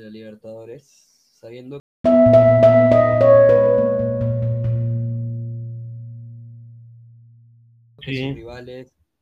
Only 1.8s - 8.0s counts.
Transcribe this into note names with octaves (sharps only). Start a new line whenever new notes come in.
B3 E5
A#2
E5
A#2
E5
B3
A#2 D#5
A#2
C#5
A#2
B4
G#3
A#3
A#2
A#2
A#2
A#2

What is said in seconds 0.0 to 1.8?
la Libertadores, sabiendo